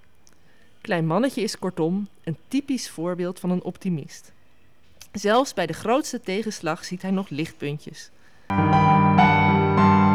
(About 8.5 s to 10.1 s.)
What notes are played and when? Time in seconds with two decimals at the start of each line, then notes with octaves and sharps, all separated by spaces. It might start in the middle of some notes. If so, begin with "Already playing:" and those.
Already playing: G2 G5 B5
8.58 D#3
8.73 G5 B5
8.88 G2
9.18 G2 F#5 A5
9.48 G3
9.77 G2 A5 C6